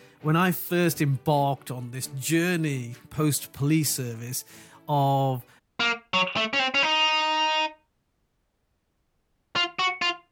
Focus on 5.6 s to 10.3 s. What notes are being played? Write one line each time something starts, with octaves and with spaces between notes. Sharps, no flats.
A#3
F#3
A3
C#4
C4
C#4
D#4
F4
F#4
F4